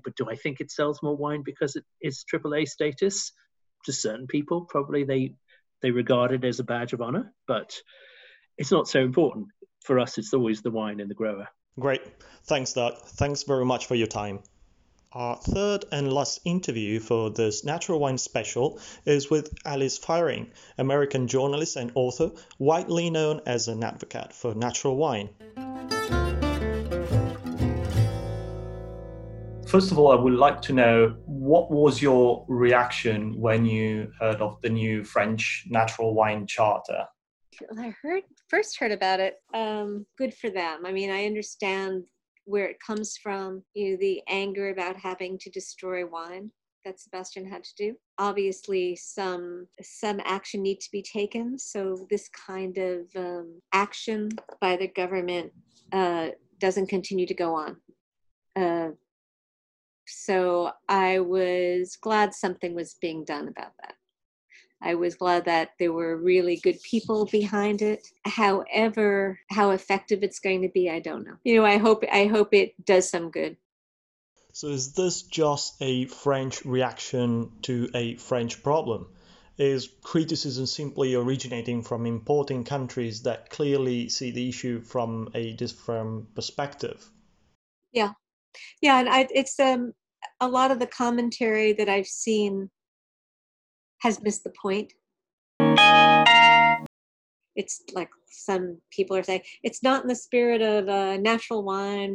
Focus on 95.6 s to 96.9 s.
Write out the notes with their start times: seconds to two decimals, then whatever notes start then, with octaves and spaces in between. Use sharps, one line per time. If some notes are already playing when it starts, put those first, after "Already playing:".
Already playing: D#3 A#3 C#4
95.78 D#5 G#5
96.26 F5 A#5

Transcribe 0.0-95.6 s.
But do I think it sells more wine because it is AAA status? To certain people, probably they they regard it as a badge of honor, but it's not so important for us. It's always the wine and the grower. Great. Thanks, Doug. Thanks very much for your time. Our third and last interview for this Natural Wine special is with Alice Feiring, American journalist and author, widely known as an advocate for natural wine. First of all, I would like to know what was your reaction when you heard of the new French natural wine charter? I heard first heard about it, um, good for them. I mean, I understand where it comes from. You know, the anger about having to destroy wine that Sébastien had to do. Obviously, some some action needs to be taken. So this kind of um, action by the government uh, doesn't continue to go on. Uh, so I was glad something was being done about that. I was glad that there were really good people behind it. However, how effective it's going to be, I don't know. You know, I hope I hope it does some good. So is this just a French reaction to a French problem? Is criticism simply originating from importing countries that clearly see the issue from a different perspective? Yeah, yeah, and I, it's um, a lot of the commentary that I've seen has missed the point.